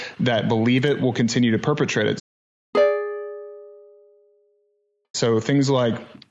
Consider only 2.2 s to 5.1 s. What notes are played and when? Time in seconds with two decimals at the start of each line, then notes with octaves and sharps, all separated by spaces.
2.75 G#4 D5